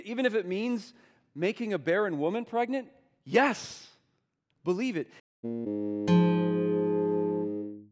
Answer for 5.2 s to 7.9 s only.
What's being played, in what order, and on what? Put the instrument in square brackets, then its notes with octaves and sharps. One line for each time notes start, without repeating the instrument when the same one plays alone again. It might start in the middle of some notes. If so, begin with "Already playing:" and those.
[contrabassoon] A#2
G#2
[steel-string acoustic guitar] F3 [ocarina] G#4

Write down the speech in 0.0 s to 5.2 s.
Even if it means making a barren woman pregnant? Yes. Believe it.